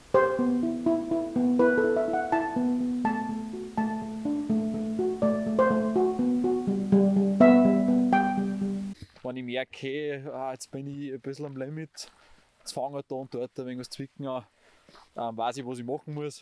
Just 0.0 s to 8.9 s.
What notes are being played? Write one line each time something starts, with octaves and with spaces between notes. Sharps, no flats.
G4 C5
B3
E4
E4
E4
B3
E4 B4
A4
E4
E5
E4
F#5
E4 A5
B3
B3
A3 A5
A3
F#4
A3 A5
A3
D4
A3
A3
F#4
A3 D5
A3
C5
A3
F#4
B3
F#4
G3
G3
G3
B3 E5
G3
B3
G3 G5
G3
G3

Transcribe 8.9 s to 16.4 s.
wenn ich merke, hey, ah, jetzt bin ich ein bisschen am Limit, jetzt fange ich da und dort ein wenig was zwicken an, ähm, weiß ich, was ich machen muss.